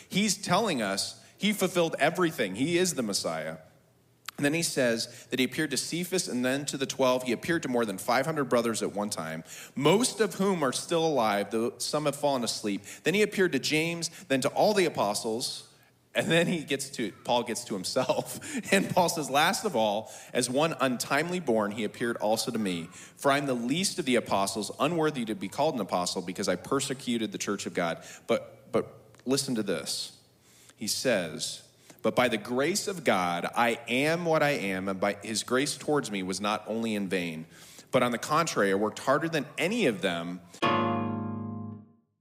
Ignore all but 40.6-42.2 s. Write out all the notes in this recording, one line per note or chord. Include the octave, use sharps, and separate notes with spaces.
G#2 D#3 A#3 D4 F4 C#5